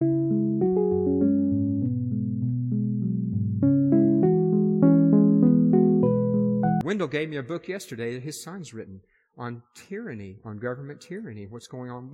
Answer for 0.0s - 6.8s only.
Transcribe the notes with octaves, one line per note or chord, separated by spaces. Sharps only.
C#3 E4
G#3
F#3 F#4
G#4
F#2 F#4
C#4
G#3 C#4
G#2
B2 B3
G#3
B2
G#3
F#3
G#2
C#3 C#4
G#3 E4
E3 F#4
G#3
E3 C#4
G#3
E3 B3
G#3 F#4
B2 B4
G#3
E3 F#5